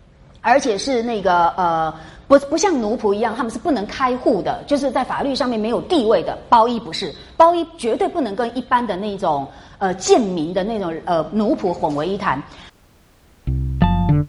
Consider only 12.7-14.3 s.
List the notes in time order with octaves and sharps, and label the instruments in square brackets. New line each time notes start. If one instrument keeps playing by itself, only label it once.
[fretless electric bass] C2
[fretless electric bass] F#1 [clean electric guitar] F3 A5
[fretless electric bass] F1 D3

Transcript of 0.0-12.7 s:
而且是那个呃不不像奴仆一样，他们是不能开户的，就是在法律上面没有地位的。包衣不是，包衣绝对不能跟一般的那种呃贱民的那种呃奴仆混为一谈。